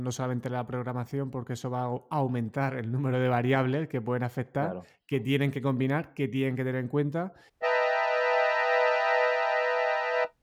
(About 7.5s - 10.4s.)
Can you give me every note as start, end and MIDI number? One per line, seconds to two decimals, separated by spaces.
7.63 10.24 71
7.63 10.24 75
7.63 10.24 76
7.63 10.24 79
7.63 10.24 81
7.63 10.24 82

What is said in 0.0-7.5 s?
No solamente la programación, porque eso va a aumentar el número de variables que pueden afectar, que tienen que combinar, que tienen que tener en cuenta,